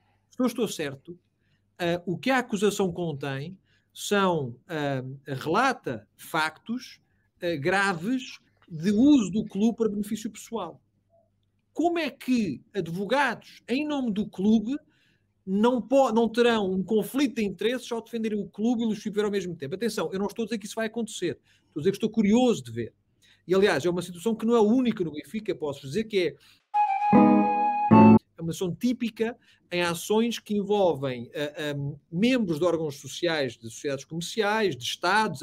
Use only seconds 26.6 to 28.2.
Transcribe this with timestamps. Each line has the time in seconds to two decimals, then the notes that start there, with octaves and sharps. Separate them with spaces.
26.74 G#5
26.87 G5
27.00 G#5
27.13 G#3 B3 D#4
27.91 A2 F3 A3 C#4 F#4 A5